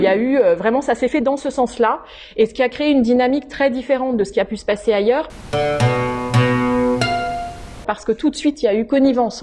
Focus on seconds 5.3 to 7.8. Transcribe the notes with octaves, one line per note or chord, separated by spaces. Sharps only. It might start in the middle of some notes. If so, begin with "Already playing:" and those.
D3
B2
B2
F5